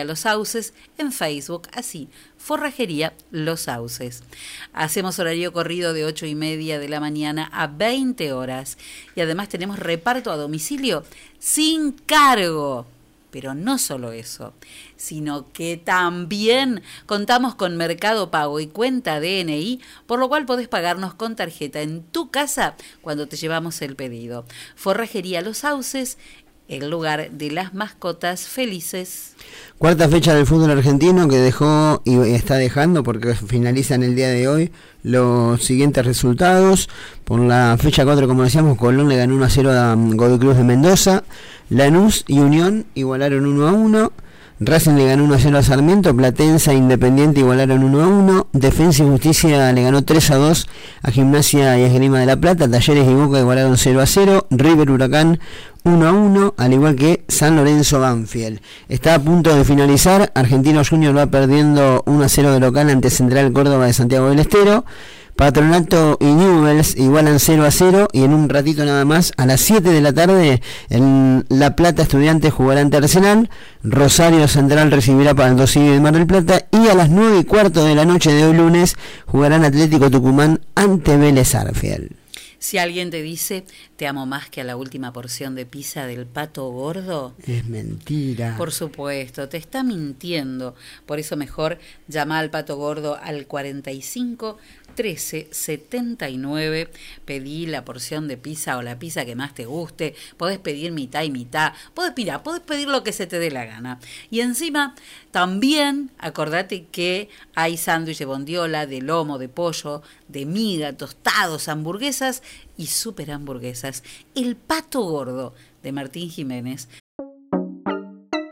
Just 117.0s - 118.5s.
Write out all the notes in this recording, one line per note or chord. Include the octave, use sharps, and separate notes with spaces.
C#4
F#3 B3 C#4 D#4
G3 D4 A4 D#5 F6
D#4 F4 E6 B6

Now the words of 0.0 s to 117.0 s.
Los Sauces en Facebook, así, Forrajería Los Sauces. Hacemos horario corrido de 8 y media de la mañana a 20 horas y además tenemos reparto a domicilio sin cargo. Pero no solo eso, sino que también contamos con Mercado Pago y cuenta DNI, por lo cual podés pagarnos con tarjeta en tu casa cuando te llevamos el pedido. Forrajería Los Sauces, el lugar de las mascotas felices. Cuarta fecha del fútbol argentino que dejó y está dejando porque finaliza en el día de hoy los siguientes resultados. Por la fecha 4, como decíamos, Colón le ganó 1 a 0 a um, Godoy Cruz de Mendoza. Lanús y Unión igualaron 1 a 1. Racing le ganó 1 a 0 a Sarmiento, Platense e Independiente igualaron 1 a 1, Defensa y Justicia le ganó 3 a 2 a Gimnasia y Esgrima de la Plata, Talleres y Boca igualaron 0 a 0, River Huracán 1 a 1, al igual que San Lorenzo Banfield. Está a punto de finalizar, Argentino Junior va perdiendo 1 a 0 de local ante Central Córdoba de Santiago del Estero. Patronato y Newells igualan 0 a 0 y en un ratito nada más, a las 7 de la tarde, en La Plata Estudiantes jugará ante Arsenal, Rosario Central recibirá para el Dosivi de Mar del Plata y a las 9 y cuarto de la noche de hoy lunes jugarán Atlético Tucumán ante Vélez Arfiel. Si alguien te dice, te amo más que a la última porción de pizza del pato gordo, Es mentira. por supuesto, te está mintiendo. Por eso mejor llama al pato gordo al 45 13 79. Pedí la porción de pizza o la pizza que más te guste. Podés pedir mitad y mitad. Podés, mira, podés pedir lo que se te dé la gana. Y encima, también acordate que hay sándwich de bondiola, de lomo, de pollo, de miga, tostados, hamburguesas y super hamburguesas. El pato gordo de Martín Jiménez,